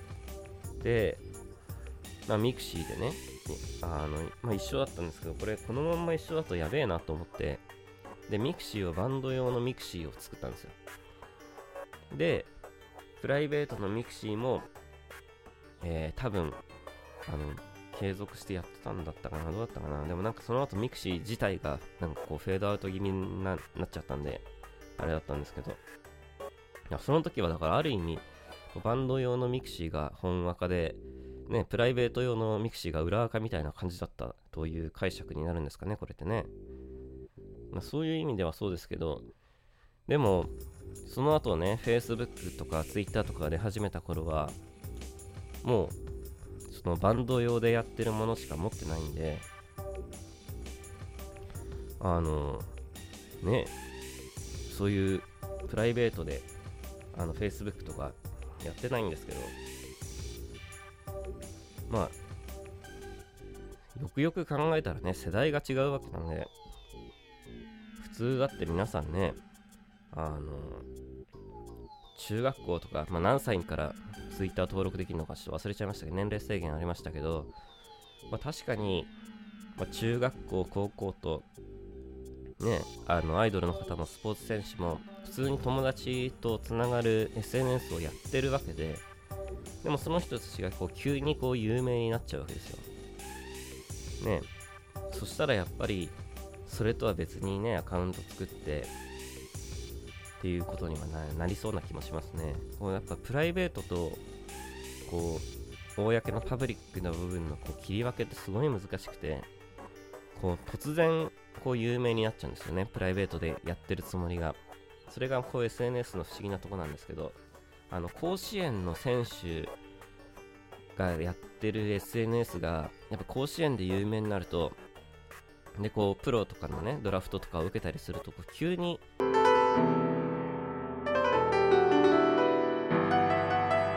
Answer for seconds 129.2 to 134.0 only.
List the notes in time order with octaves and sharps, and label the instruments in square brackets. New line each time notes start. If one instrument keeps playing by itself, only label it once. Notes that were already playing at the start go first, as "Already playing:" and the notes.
Already playing: [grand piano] D2 C3 E3 C4 G4 A4 B4
A4
B4
A4
E1 E2 C3 E3
D5
C5
B4
E1 E2 B2 A4
G4
F#4
D4
F#4
E4
B4
G1 G2 E3
F#5
E5
F#5
E5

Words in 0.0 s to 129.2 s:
で、まあ、ミクシーでね、あの、まあ、一緒だったんですけど、これ、このまんま一緒だとやべえなと思って、で、ミクシーをバンド用のミクシーを作ったんですよ。で、プライベートのミクシーもえー、多分、あの、継続してやってたんだったかなどうだったかなでもなんかその後ミクシー自体がなんかこうフェードアウト気味になっちゃったんで、あれだったんですけど。いや、その時はだからある意味、バンド用のミクシーが本垢で、ね、プライベート用のミクシーが裏垢みたいな感じだったという解釈になるんですかね、これってね。まあ、そういう意味ではそうですけど、でも、その後ね、Facebook とか Twitter とか出始めた頃は、もう、そのバンド用でやってるものしか持ってないんで、あの、ね、そういうプライベートで、あの、Facebook とか やってないんですけど、まあ、よくよく考えたらね、世代が違うわけなんで、普通だって皆さんね、あの、中学校とか、まあ、何歳から Twitter 登録できるのかちょっと忘れちゃいましたけど、年齢制限ありましたけど、まあ、確かに、まあ、中学校、高校と、ね、あの、アイドルの方もスポーツ選手も、普通に友達とつながる SNS をやってるわけで、でもその人たちがこう急にこう有名になっちゃうわけですよ。ねそしたらやっぱり、それとは別にね、アカウント作って、っていうことにはなりそうな気もしますね。こうやっぱプライベートとこう公のパブリックな部分のこう切り分けってすごい難しくてこう突然こう有名になっちゃうんですよねプライベートでやってるつもりが それがこう SNS の不思議なとこなんですけど あの甲子園の選手 がやってる SNS がやっぱ甲子園で有名になると でこうプロとかのねドラフトとかを受けたりすると急に